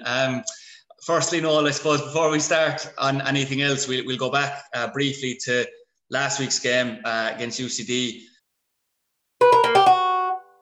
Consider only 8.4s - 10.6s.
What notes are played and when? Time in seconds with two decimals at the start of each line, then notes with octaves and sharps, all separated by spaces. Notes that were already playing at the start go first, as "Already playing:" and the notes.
9.41 B4
9.52 A#4
9.64 A#3
9.75 G4
9.86 F#4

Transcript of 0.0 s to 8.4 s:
Um, firstly, Noel, I suppose before we start on anything else, we'll, we'll go back uh, briefly to last week's game uh, against UCD.